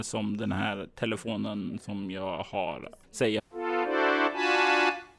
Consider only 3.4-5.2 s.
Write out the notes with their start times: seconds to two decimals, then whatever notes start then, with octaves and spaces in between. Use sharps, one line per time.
3.53 B3 F4 A4
3.84 D4 E4 F#4 A4 C5 D5
4.34 D4 F4 F#4 G#5 A5 B5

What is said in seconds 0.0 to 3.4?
som den här telefonen som jag har, säger